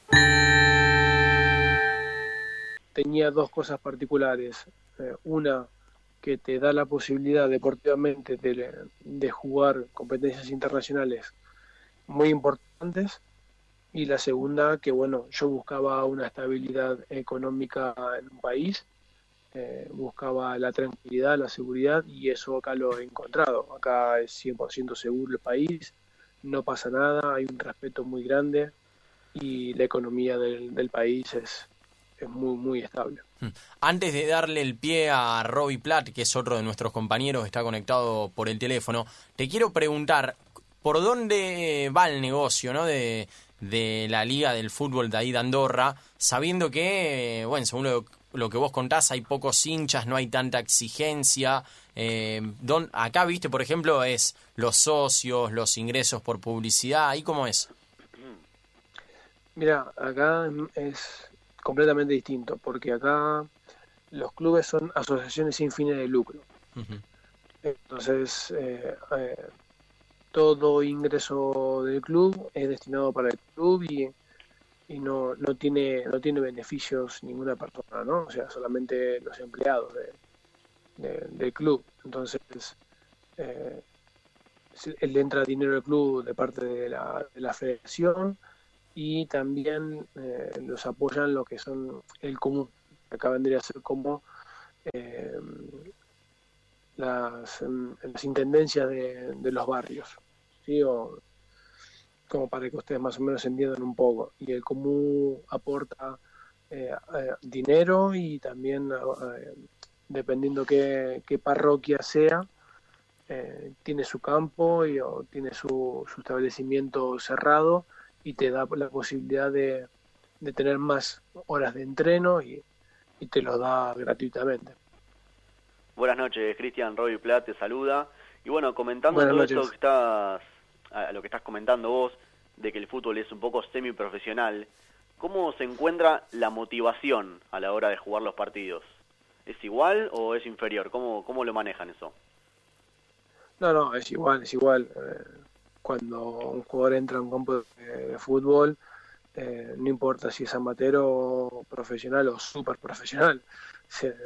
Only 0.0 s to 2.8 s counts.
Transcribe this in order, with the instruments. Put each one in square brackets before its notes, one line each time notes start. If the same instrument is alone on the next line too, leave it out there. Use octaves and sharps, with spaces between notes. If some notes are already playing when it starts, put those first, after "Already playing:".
[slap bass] D#2 C#3 D4 [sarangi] A4 [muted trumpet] G5 [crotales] A6 A#6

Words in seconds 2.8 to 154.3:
tenía dos cosas particulares. Eh, una que te da la posibilidad deportivamente de, jugar competencias internacionales muy importantes y la segunda que bueno yo buscaba una estabilidad económica en un país eh, buscaba la tranquilidad la seguridad y eso acá lo he encontrado acá es 100% seguro el país no pasa nada hay un respeto muy grande y la economía del país es, es muy, muy estable. Hmm. Antes de darle el pie a Robbie Platt, que es otro de nuestros compañeros, está conectado por el teléfono, te quiero preguntar, ¿por dónde va el negocio ¿no? de, de la Liga del Fútbol de ahí de Andorra, sabiendo que, bueno, según lo, que vos contás, hay pocos hinchas, no hay tanta exigencia. Eh, don, acá, viste, por ejemplo, es los socios, los ingresos por publicidad, ¿ahí cómo es? Mira, acá es completamente distinto, porque acá los clubes son asociaciones sin fines de lucro. Entonces, eh, eh, todo ingreso del club es destinado para el club y, y no, no, tiene, no tiene beneficios ninguna persona, ¿no? O sea, solamente los empleados del club. Entonces, eh, le entra dinero al club de parte de la, de la federación y también eh, los apoyan lo que son el común. Acá vendría a ser como eh, las, las, intendencias de, los barrios, ¿sí? O, como para que ustedes más o menos entiendan un poco. Y el común aporta eh, dinero y también, dependiendo qué, qué, parroquia sea, tiene su campo y, o tiene su, su establecimiento cerrado y te da la posibilidad de, tener más horas de entreno y, te lo da gratuitamente. Buenas noches, Cristian Roy Plat te saluda. Y bueno, comentando todo esto que estás, a lo que estás comentando vos, de que el fútbol es un poco semiprofesional, ¿cómo se encuentra la motivación a la hora de jugar los partidos? ¿Es igual o es inferior? ¿Cómo, cómo lo manejan eso? No, no, es igual, es igual. Eh, cuando un jugador entra en un campo de, fútbol, eh, no importa si es amateur o profesional o súper profesional,